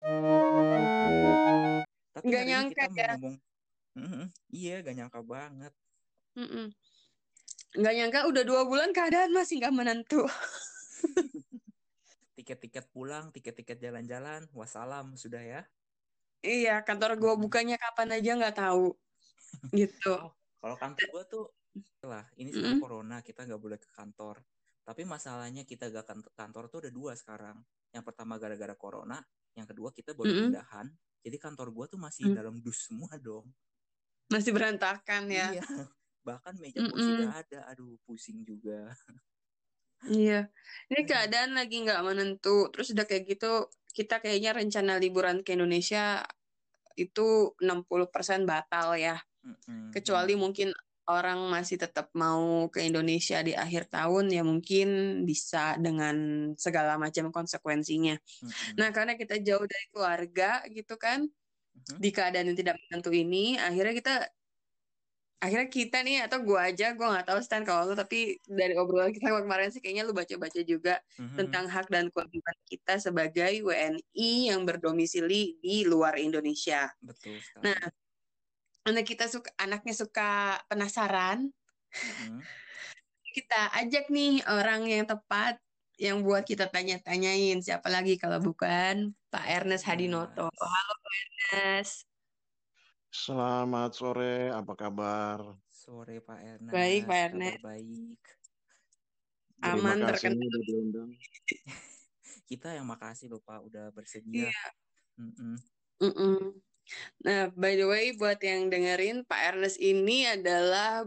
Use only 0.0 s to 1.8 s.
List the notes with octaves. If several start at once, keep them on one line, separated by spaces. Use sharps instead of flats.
D#3 D#5
D#5
D#4
C#5
D#3 C#5
D#5
E5
A3 F#5
E2
D#4
D#3 G#5
F#5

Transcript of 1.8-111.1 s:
Tapi nggak nyangka kita mau ya ngomong. Mhm. Iya, gak nyangka banget. Mm-mm. nggak nyangka udah dua bulan keadaan masih nggak menentu Tiket-tiket pulang, tiket-tiket jalan-jalan, wassalam sudah ya. iya kantor gua Mhm. bukanya kapan aja nggak tahu gitu Oh, kalau kantor gue tuh lah, ini sekarang Mm-mm. corona kita nggak boleh ke kantor. Tapi masalahnya kita gak kan kantor tuh ada dua sekarang. Yang pertama gara-gara corona, yang kedua kita baru Mm-mm. pindahan. Jadi kantor gue tuh masih Mm. dalam dus semua dong. Masih berantakan ya Iya, bahkan meja kursi Mm-mm. gak ada. Aduh, pusing juga. Iya, ini keadaan lagi nggak menentu. Terus udah kayak gitu, kita kayaknya rencana liburan ke Indonesia itu 60% batal ya. Mm-mm, Kecuali mungkin orang masih tetap mau ke Indonesia di akhir tahun, ya mungkin bisa dengan segala macam konsekuensinya. Mm-mm, Nah, karena kita jauh dari keluarga gitu kan, mhm. di keadaan yang tidak menentu ini, akhirnya kita akhirnya kita nih atau gua aja gua nggak tahu Stan kalau lu tapi dari obrolan kita kemarin sih kayaknya lu baca-baca juga Mhm, tentang hak dan kewajiban kita sebagai WNI yang berdomisili di luar Indonesia. Betul Nah, sekali. anak kita suka anaknya suka penasaran, Mhm. kita ajak nih orang yang tepat yang buat kita tanya-tanyain siapa lagi kalau bukan Pak Ernest Hadinoto. Ernest. Halo Pak Ernest. Selamat sore, apa kabar? Sore Pak Baik, Pak Ernest, kabar Ernest. baik. Terima Aman kasih terkenal. diundang. Kita yang makasih loh Pak udah bersedia. Iya. Mm-mm. Mm-mm. Nah, by the way, buat yang dengerin, Pak Ernest ini adalah